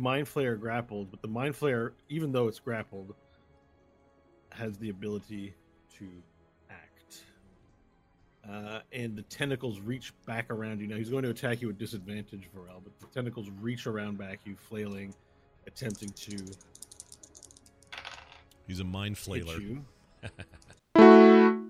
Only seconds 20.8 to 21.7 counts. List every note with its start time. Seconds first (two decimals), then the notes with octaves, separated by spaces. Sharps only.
20.95 E4
20.98 A3
21.02 F#4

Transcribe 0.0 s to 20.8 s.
mind flayer grappled, but the mind flayer, even though it's grappled, has the ability to act. Uh, and the tentacles reach back around you. Now he's going to attack you at disadvantage, Varel, but the tentacles reach around back you, flailing, attempting to He's a mind hit flailer.